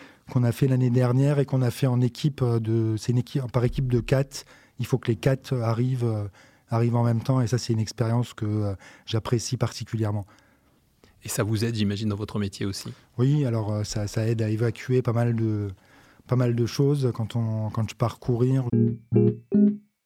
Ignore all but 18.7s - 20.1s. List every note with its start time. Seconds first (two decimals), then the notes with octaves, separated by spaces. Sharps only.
18.72 A#2 G3 A#3 F4 G#4
19.12 A#2 G3 A#3 F4 G#4
19.52 G#3 C4 G4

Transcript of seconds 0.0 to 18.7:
qu'on a fait l'année dernière et qu'on a fait en équipe de, c'est une équipe par équipe de quatre. Il faut que les quatre arrivent, euh, arrivent en même temps et ça c'est une expérience que euh, j'apprécie particulièrement. Et ça vous aide, j'imagine, dans votre métier aussi? Oui, alors ça, ça, aide à évacuer pas mal de, pas mal de choses quand on, quand je pars courir.